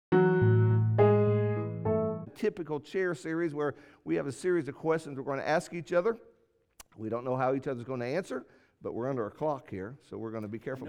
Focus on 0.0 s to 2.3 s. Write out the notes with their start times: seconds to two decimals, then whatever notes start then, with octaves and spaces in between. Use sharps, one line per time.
0.12 E3 F#3 F#4
0.42 A2
0.70 A2
0.98 A2 G#3 G#4
1.27 A2
1.57 E3
1.85 G2 A3 A4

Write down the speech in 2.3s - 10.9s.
typical chair series where we have a series of questions we're going to ask each other. We don't know how each other's going to answer but we're under a clock here, so we're going to be careful